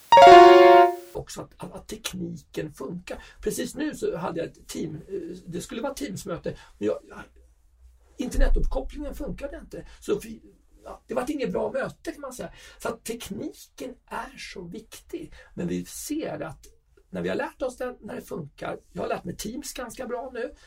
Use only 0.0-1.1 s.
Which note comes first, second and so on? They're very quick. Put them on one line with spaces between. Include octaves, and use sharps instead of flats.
A#5 C#5 F5 F#4 F4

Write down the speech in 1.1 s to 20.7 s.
också att, att, att, tekniken funkar. Precis nu så hade jag ett team, eh, det skulle vara teamsmöte, men jag, internetuppkopplingen funkade inte. Så vi, ja, det var inget bra möte kan man säga. Så att tekniken är så viktig. Men vi ser att när vi har lärt oss den, när det funkar. Jag har lärt mig Teams ganska bra nu.